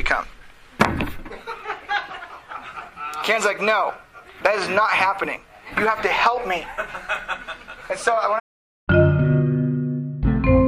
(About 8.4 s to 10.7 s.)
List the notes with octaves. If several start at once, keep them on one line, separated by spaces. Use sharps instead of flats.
F#2 D3 F4 D#5
B2
A#1 C3 A3
A1 F2 C4 C5